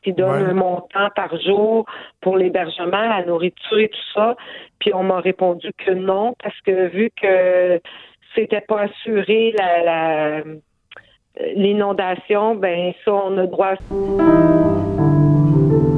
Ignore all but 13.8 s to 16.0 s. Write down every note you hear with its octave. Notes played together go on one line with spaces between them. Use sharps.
G3
G3
E4
E3 D#4
G3
G2
G2
D3 E4
D3
E3
C3
E2 A4